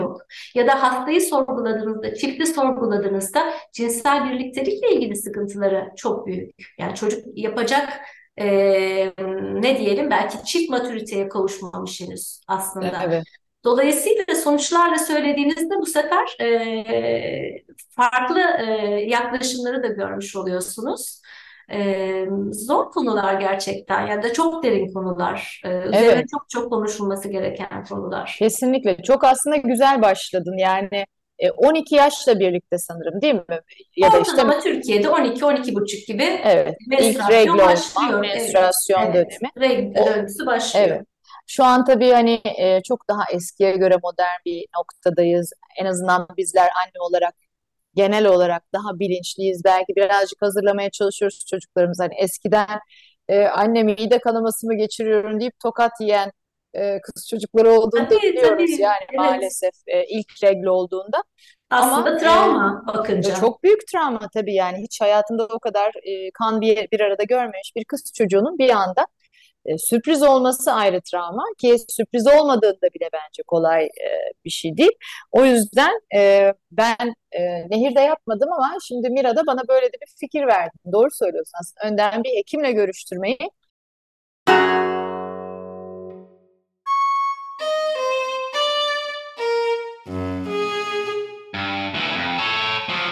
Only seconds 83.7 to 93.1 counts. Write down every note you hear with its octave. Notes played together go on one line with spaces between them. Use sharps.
F#2 F#4 G#4 A#5
C#6
D#5
C5
D5
A#4
F#2
G#4
G2
D2 E3
F2
A4 C#5
F3 F#3